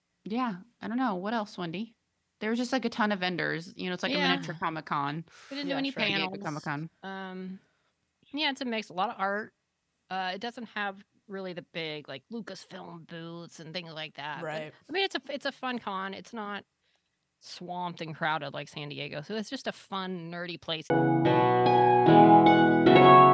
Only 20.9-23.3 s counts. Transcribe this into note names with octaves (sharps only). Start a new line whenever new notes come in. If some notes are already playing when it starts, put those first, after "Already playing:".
Already playing: C#3 E3 B3 F#5
B2 F#3 B3
G#5
E3 G#3 B3
F#5
C#3 F#3 B3 E5
C#5
E5